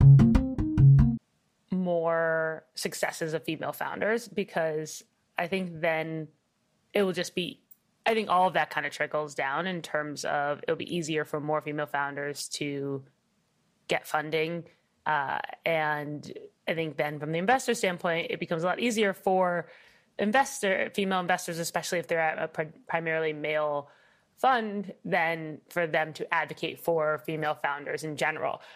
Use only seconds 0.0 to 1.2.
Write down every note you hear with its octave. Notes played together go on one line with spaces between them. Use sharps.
C#3
F3 A#3
C4
D#4
C#3
A#3 B3